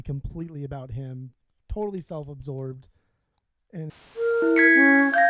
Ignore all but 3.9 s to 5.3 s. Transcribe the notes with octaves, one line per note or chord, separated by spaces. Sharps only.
A#4
E4
G#6 B6 C#7
C#4
F5 G6 G#6 A#6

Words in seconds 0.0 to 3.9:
completely about him, totally self-absorbed. And